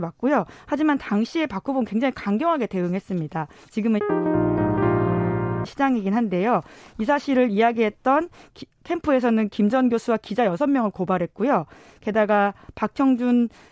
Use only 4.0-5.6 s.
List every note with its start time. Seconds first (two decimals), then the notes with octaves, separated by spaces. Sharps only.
4.01 G#4
4.09 F3 D#4 G4
4.26 D#4
4.34 A#1 F4
4.58 G#2 D#4
4.78 G4
4.82 A#1 F4
5.07 F3
5.31 A#1